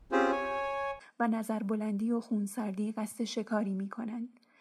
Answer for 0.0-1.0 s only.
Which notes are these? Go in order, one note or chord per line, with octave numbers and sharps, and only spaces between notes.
C4 C#4 F4 G4 G#4 C5
C#5 G#5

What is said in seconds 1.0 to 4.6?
و نظر بلندی و خونسردی قصد شکاری می کنند